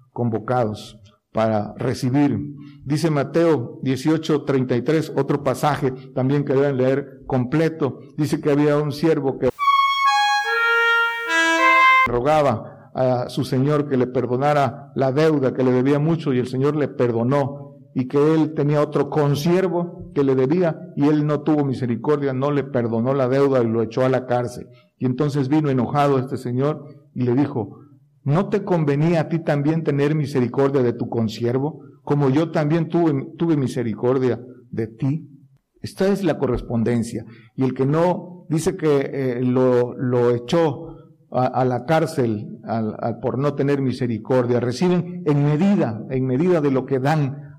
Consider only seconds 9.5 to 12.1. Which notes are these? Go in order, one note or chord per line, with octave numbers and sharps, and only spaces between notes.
C#6
G#5
A#4
E4
C5